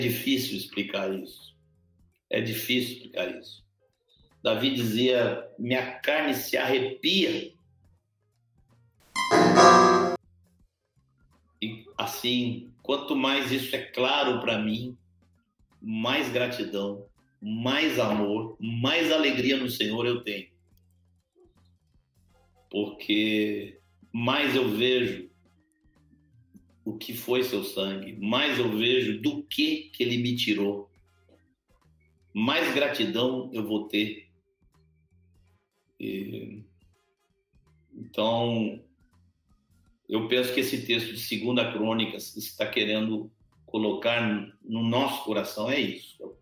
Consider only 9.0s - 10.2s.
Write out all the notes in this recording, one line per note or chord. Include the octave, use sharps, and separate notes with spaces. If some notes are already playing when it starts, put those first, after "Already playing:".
B5 C6
B1 E2 A#2 B5
G2 B2 F3 F#3 E4 G4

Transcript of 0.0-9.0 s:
difícil explicar isso. É difícil explicar isso. Davi dizia: minha carne se arrepia.